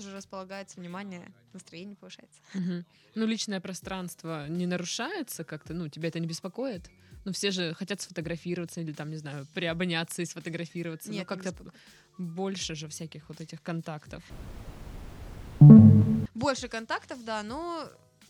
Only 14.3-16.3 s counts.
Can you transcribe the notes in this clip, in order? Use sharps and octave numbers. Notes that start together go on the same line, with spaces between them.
D3
A3
G#2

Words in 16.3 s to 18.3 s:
Больше контактов, да, но